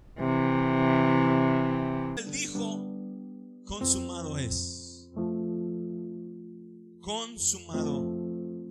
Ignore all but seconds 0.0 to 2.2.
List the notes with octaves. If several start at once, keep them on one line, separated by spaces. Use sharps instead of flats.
C3 E3